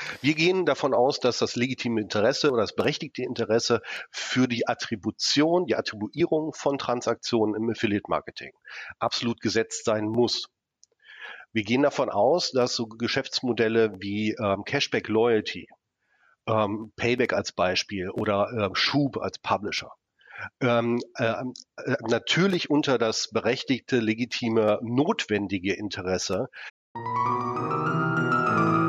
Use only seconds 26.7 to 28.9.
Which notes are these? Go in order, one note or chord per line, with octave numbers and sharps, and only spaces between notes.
A#2 A#5
B5
C#6
B2 D6
D6
C3 D#3 D#6
E6
C3 E3 F6
B2 F6
E6
A2 E3 D#6
D6
D#6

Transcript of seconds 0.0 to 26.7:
Wir gehen davon aus, dass das legitime Interesse oder das berechtigte Interesse für die Attribution, die Attribuierung von Transaktionen im Affiliate Marketing absolut gesetzt sein muss. Wir gehen davon aus, dass so Geschäftsmodelle wie ähm, Cashback Loyalty ähm, Payback als Beispiel oder äh, Schub als Publisher. Ähm, äh, äh, natürlich unter das berechtigte, legitime, notwendige Interesse